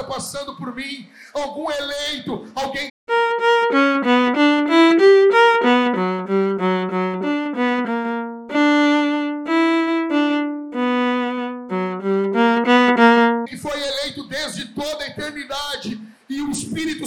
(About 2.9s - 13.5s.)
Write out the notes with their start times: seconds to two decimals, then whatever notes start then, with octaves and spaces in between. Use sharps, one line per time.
3.09 A#4
3.41 A#4
3.73 C#4
4.05 B3
4.36 D4
4.69 E4
5.00 G4
5.32 A#4
5.64 B3
5.96 F#3
6.28 G3
6.60 F#3
6.91 F#3
7.24 D4
7.56 B3
7.87 A#3
8.51 D4
9.47 E4
10.11 D4
10.75 B3
11.70 F#3
12.02 G3
12.35 A#3
12.66 B3
12.98 A#3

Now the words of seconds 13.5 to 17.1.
que foi eleito desde toda a eternidade, e o Espírito